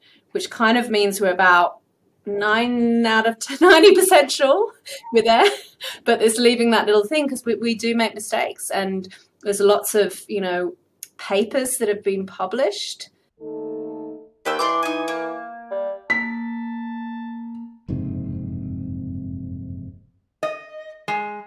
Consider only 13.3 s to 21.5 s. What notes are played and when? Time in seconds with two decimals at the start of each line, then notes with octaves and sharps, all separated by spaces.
13.40 D#2 A3 D#4 A4
14.45 D#2 B4 G5 E6
14.59 E3 D4 C6 D6
14.83 D#4 G#5
15.08 A#3
15.71 G3
16.10 A#3 A5 B6
17.88 F#1 F2 G#2 C3
20.43 D#5
21.08 G#3